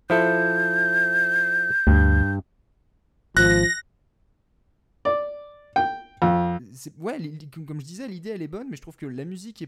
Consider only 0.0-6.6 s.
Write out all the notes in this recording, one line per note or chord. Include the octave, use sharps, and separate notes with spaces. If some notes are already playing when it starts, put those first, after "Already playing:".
F3 E4 A4 G6
D2 G2
G#1 F3 F#6 A#6
D5
G5
F2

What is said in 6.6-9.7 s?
ouais, comme je disais, l'idée elle est bonne, mais je trouve que la musique est